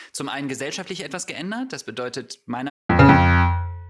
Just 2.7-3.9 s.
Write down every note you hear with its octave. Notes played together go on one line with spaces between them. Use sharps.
F2
C#3
F2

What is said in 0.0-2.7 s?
zum einen gesellschaftlich etwas geändert. Das bedeutet, meiner